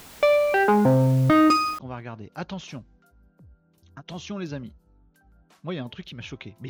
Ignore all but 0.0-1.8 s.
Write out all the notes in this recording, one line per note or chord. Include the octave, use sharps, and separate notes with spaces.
D5
G4
G#3
C3
D#4
D#6